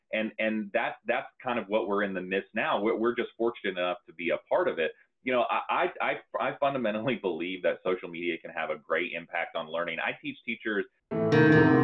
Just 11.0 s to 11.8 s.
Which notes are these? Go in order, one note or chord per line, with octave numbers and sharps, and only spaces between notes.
A2 E3 A3
D#3
E2 C3 D#3 E3 G#3 C4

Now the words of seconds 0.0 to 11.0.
And, and that, that's kind of what we're in the midst now. We're, we're just fortunate enough to be a part of it. You know, I, I, I fundamentally believe that social media can have a great impact on learning. I teach teachers